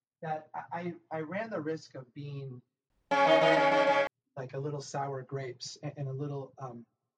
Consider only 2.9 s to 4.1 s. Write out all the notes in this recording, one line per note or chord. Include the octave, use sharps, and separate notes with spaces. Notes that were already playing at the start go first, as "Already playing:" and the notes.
C#3 C#4
D#3 D#4
D#3 D#4
C#3 C#4
C#3 C#4
C#3 C#4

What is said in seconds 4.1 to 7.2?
like a little sour grapes and, a little um,